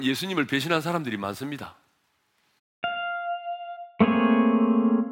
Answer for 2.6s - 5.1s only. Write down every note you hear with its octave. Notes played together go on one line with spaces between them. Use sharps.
F5
A3 A#3 C4 G#4 C#5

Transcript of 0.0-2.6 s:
예수님을 배신한 사람들이 많습니다.